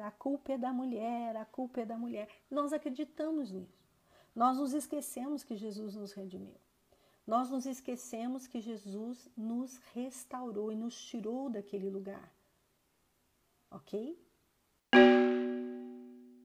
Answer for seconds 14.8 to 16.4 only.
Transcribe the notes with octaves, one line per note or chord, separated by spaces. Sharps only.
B3 F#4 D5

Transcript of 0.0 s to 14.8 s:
a culpa é da mulher, a culpa é da mulher. Nós acreditamos nisso. Nós nos esquecemos que Jesus nos redimiu. Nós nos esquecemos que Jesus nos restaurou e nos tirou daquele lugar. Ok?